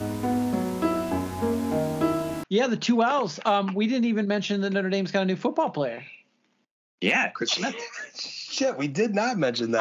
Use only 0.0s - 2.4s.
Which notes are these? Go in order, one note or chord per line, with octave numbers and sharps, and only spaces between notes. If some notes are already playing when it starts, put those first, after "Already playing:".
Already playing: G#2 B3
B3
F#3
E4
F#2
A#3
D#3
E4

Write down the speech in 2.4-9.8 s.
Yeah, the two L's. Um, we didn't even mention that Notre Dame's got a new football player. Yeah, Chris Smith. Shit, we did not mention that.